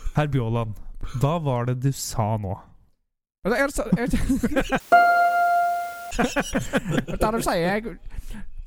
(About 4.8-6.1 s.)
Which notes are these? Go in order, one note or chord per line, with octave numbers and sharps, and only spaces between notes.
F5